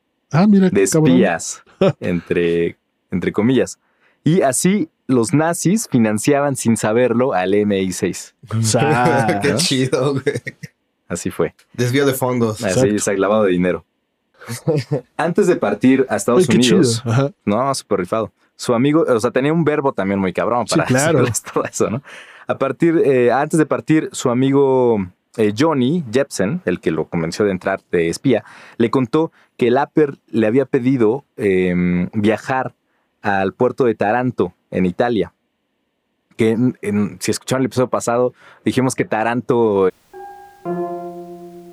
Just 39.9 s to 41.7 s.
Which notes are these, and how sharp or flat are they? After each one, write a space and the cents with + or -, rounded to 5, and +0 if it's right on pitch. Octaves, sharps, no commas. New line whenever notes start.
F#4 +25 G5 +45
F3 +25 F4 -15